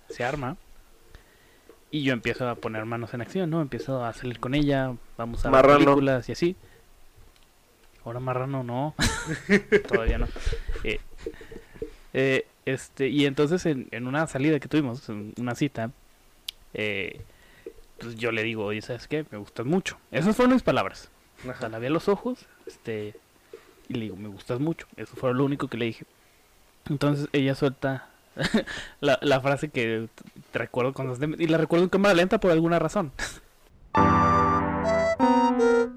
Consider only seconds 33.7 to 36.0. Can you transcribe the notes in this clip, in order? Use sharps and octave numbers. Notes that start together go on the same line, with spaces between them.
E2 G2 A5 D6
E5
B3 C4 A#5
A#4